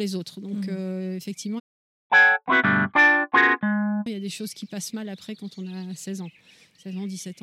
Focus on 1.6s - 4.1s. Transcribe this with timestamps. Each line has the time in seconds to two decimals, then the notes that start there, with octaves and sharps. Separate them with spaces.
2.12 A4 C#5 F#5 G5 A5
2.48 B3 C4 E4 F#4 B4
2.64 G2 B2 D3 G3 A3
2.95 D4 F4 D5 G5 A5
3.34 B3 C#4 F4 F#4 G#4 A#4
3.63 G#3